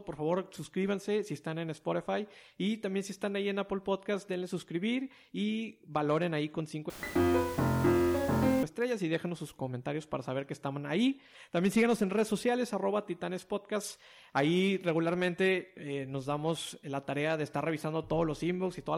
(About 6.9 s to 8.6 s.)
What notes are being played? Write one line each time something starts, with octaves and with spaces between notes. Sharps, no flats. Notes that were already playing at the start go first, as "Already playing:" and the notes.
B6
F2
B4
F1
F2
C#4
F1
C4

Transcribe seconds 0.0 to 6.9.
Por favor, suscríbanse si están en Spotify y también si están ahí en Apple Podcast, denle suscribir y valoren ahí con cinco